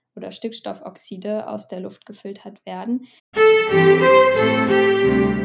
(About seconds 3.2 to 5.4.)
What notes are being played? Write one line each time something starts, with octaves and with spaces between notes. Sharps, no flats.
A4
G2 E3 C4 G4
C5
A2 A3 C4 A4
G4
D2 C3 G3 C4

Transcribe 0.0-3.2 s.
oder Stickstoffoxide aus der Luft gefiltert werden.